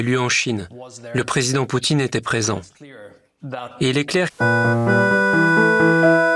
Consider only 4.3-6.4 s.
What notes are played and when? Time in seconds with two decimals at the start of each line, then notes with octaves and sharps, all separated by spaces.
4.40 A#2 B4
4.64 A#2
4.87 G3 B4
5.11 G3
5.33 E3
5.57 A3
5.80 E3
6.03 E4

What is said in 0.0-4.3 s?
eu lieu en Chine. Le président Poutine était présent. Et il est clair